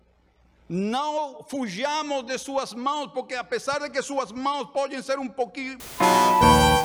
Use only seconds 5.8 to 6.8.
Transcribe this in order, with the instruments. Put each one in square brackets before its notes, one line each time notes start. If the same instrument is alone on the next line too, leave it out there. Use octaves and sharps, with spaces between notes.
[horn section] B2 E3 G#3 [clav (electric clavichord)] F#3 D#4 F4 [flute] A5 [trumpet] B5
[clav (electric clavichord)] A#1 D#2 [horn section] B4 C#5 G5